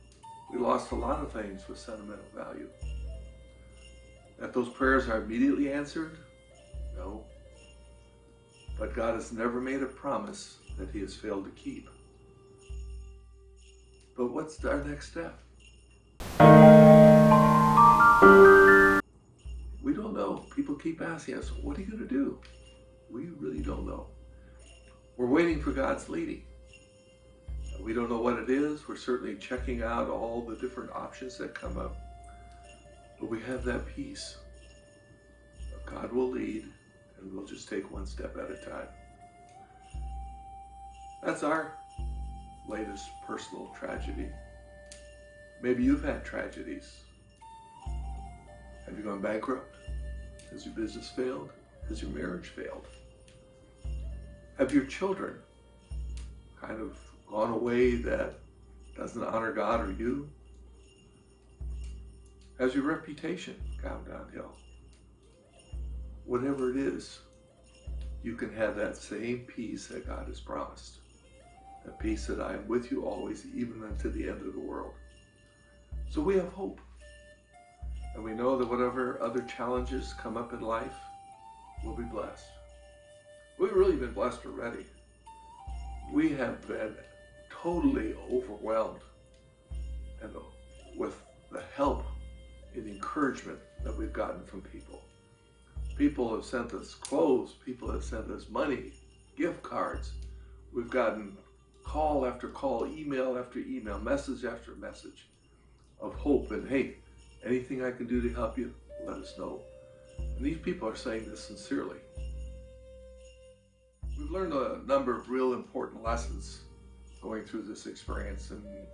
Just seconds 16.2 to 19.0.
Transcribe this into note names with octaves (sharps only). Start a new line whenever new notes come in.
D#3 A3 D#4 D5 F5
D#5 G5
D#5
A5 C6
A5 C6
A#5 D6
D6 F6
G3 D4 G4 D6 F6
D#6 G6
F6 A6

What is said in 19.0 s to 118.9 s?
We don't know. People keep asking us, what are you going to do? We really don't know. We're waiting for God's leading. We don't know what it is. We're certainly checking out all the different options that come up. But we have that peace. God will lead, and we'll just take one step at a time. That's our latest personal tragedy. Maybe you've had tragedies. Have you gone bankrupt? Has your business failed? Has your marriage failed? Have your children kind of gone away that doesn't honor God or you? Has your reputation gone downhill? Whatever it is, you can have that same peace that God has promised. That peace that I am with you always, even unto the end of the world. So we have hope. And we know that whatever other challenges come up in life, we'll be blessed. We've really been blessed already. We have been totally overwhelmed and with the help and encouragement that we've gotten from people. People have sent us clothes, people have sent us money, gift cards. We've gotten call after call, email after email, message after message of hope and hey, anything I can do to help you, let us know. And these people are saying this sincerely. We've learned a number of real important lessons going through this experience, and